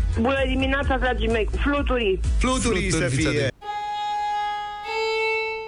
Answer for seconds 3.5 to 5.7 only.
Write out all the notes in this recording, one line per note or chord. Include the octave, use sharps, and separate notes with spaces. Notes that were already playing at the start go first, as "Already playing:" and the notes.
G#4
A4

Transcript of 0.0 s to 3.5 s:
Bună dimineața, dragii mei! Fluturii! Fluturii să Fluturi, fița de fie.